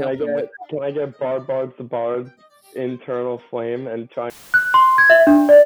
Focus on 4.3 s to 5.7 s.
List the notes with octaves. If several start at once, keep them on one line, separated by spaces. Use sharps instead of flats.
F#6
C6
G#6
E5
D4
D5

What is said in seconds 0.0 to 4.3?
I help him with. get can I get Bard Bard the Bard internal flame and try